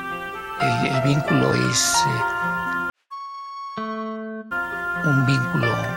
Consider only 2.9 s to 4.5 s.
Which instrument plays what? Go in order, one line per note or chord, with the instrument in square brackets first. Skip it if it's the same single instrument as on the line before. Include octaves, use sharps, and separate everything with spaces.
[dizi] C#6
[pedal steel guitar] A3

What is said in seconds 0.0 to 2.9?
el, vínculo es eh,